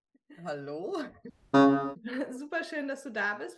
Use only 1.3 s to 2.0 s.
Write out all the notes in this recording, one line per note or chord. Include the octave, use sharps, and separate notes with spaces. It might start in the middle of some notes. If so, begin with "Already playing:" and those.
C#3